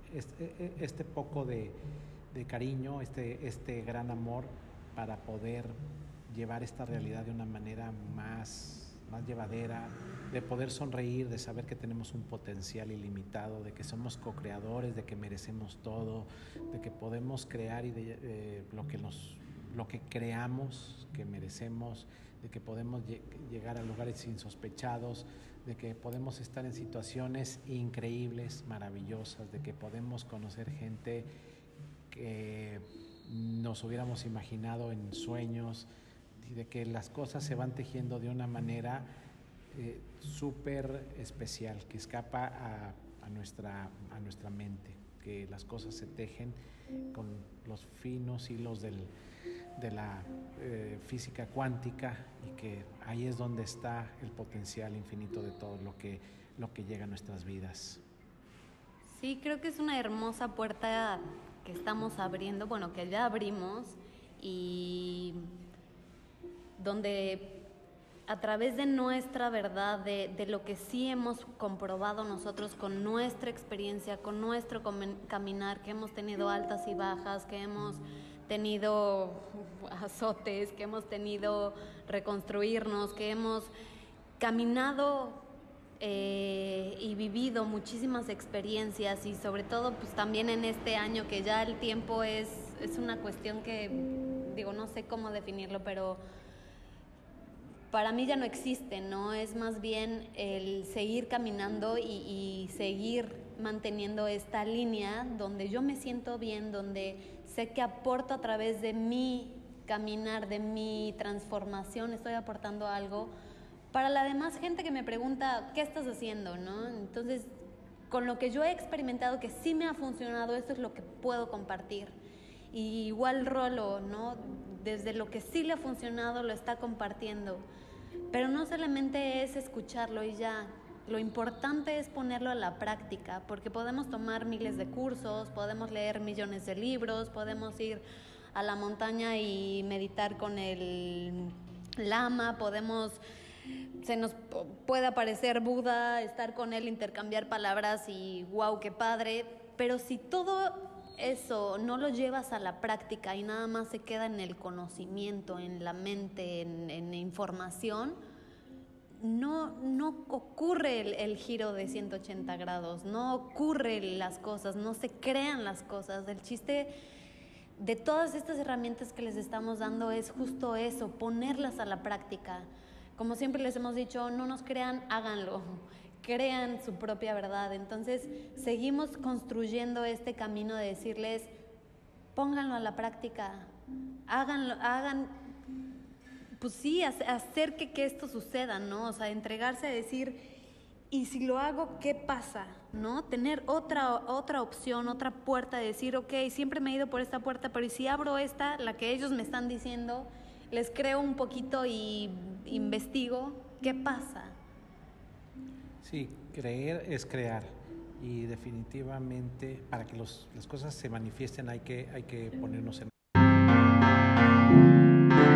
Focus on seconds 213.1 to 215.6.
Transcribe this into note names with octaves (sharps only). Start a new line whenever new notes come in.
G2 C3 E3 G3 C4
A#2
C3
A#2
D3 F3 A3 C4 F4
C3
D3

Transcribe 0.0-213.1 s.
este, e, e, este poco de, cariño, este, este gran amor para poder llevar esta realidad de una manera más, más llevadera, de poder sonreír, de saber que tenemos un potencial ilimitado, de que somos co-creadores, de que merecemos todo, de que podemos crear y de, eh, lo que nos lo que creamos que merecemos, de que podemos llegar a lugares insospechados, de que podemos estar en situaciones increíbles, maravillosas, de que podemos conocer gente que nos hubiéramos imaginado en sueños, y de que las cosas se van tejiendo de una manera eh, súper especial que escapa a, nuestra, a nuestra mente, que las cosas se tejen con los finos hilos del, de la eh, física cuántica y que ahí es donde está el potencial infinito de todo lo que, lo que llega a nuestras vidas. Sí, creo que es una hermosa puerta que estamos abriendo, bueno, que ya abrimos y donde a través de nuestra verdad, de, de, lo que sí hemos comprobado nosotros con nuestra experiencia, con nuestro caminar, que hemos tenido altas y bajas, que hemos tenido azotes, que hemos tenido reconstruirnos, que hemos caminado eh, y vivido muchísimas experiencias y sobre todo pues también en este año que ya el tiempo es, es una cuestión que digo, no sé cómo definirlo, pero para mí ya no existe, ¿no? Es más bien el seguir caminando y, seguir manteniendo esta línea donde yo me siento bien, donde sé que aporto a través de mi caminar, de mi transformación, estoy aportando algo para la demás gente que me pregunta, ¿qué estás haciendo? ¿no? Entonces, con lo que yo he experimentado que sí me ha funcionado, esto es lo que puedo compartir. Y igual Rolo, ¿no? Desde lo que sí le ha funcionado, lo está compartiendo. Pero no solamente es escucharlo y ya, lo importante es ponerlo a la práctica, porque podemos tomar miles de cursos, podemos leer millones de libros, podemos ir a la montaña y meditar con el lama, podemos se nos puede aparecer Buda, estar con él, intercambiar palabras y wow, qué padre, pero si todo eso no lo llevas a la práctica y nada más se queda en el conocimiento, en la mente, en, información, no, no ocurre el, el, giro de 180 grados, no ocurren las cosas, no se crean las cosas. El chiste de todas estas herramientas que les estamos dando es justo eso, ponerlas a la práctica. Como siempre les hemos dicho, no nos crean, háganlo, crean su propia verdad. Entonces, seguimos construyendo este camino de decirles, pónganlo a la práctica, háganlo, hagan, pues sí, hacer que, que esto suceda, ¿no? O sea, entregarse a decir, y si lo hago, ¿qué pasa? ¿No? Tener otra, otra opción, otra puerta, de decir, ok, siempre me he ido por esta puerta, pero ¿y si abro esta, la que ellos me están diciendo? les creo un poquito y investigo qué pasa. Sí, creer es crear y definitivamente para que los, las cosas se manifiesten hay que, hay que ponernos en